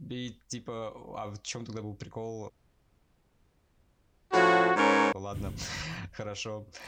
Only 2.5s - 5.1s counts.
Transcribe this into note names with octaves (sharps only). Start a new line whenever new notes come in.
A2 F3 C#4 F#4
G#2 C#4 A#4 B4 C#5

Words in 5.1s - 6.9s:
Ладно, хорошо.